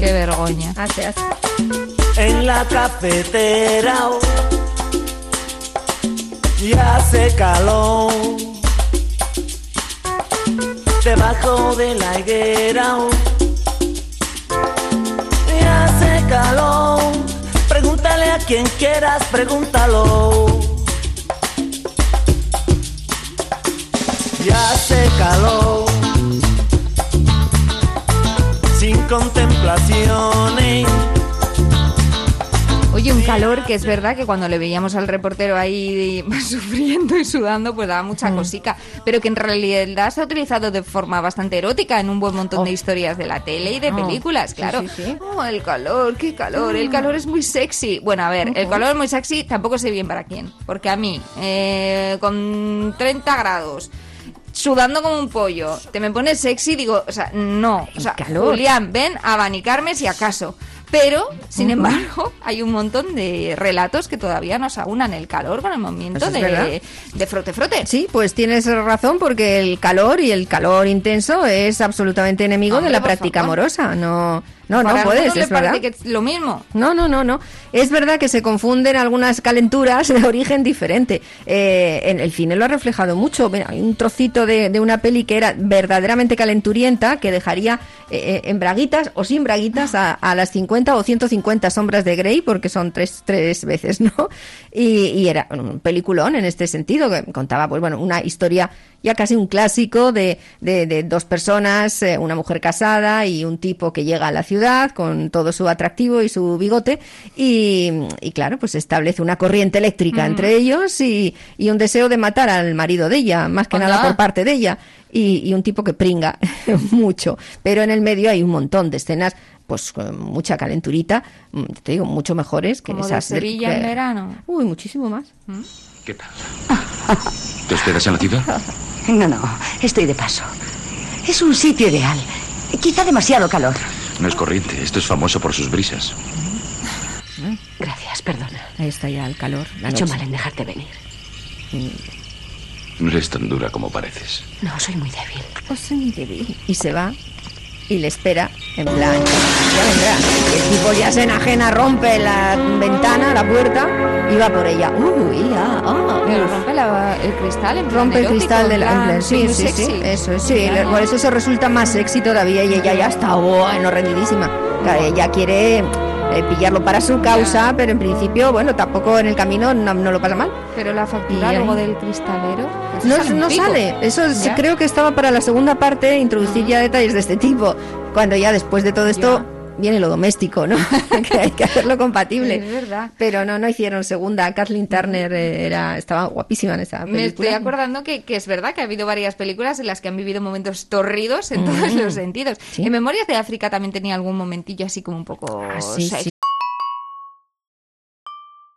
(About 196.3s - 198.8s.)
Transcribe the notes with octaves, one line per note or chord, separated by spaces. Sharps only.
C#6
B5
C#6
D6